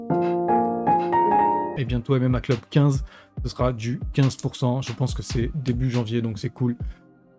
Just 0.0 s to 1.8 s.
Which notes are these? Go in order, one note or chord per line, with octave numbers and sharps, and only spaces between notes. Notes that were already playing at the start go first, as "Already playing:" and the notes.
Already playing: A#3
F3 F5
A#3 G#5
F3 G#5
A#5
G#3
G#5
A#5